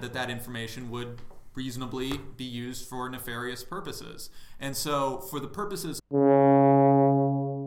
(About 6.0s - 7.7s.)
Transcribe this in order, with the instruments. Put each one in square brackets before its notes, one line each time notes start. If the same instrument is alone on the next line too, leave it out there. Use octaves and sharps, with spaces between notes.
[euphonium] C#3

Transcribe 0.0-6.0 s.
that that information would reasonably be used for nefarious purposes. And so, for the purposes